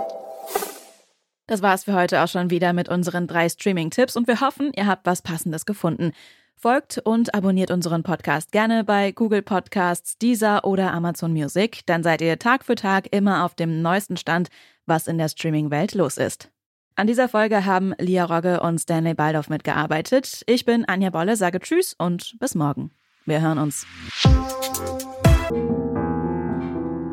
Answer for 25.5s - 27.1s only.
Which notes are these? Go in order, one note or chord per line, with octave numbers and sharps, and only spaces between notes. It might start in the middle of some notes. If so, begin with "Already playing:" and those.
Already playing: E2 A#3
C3
E2
F3
C3
E3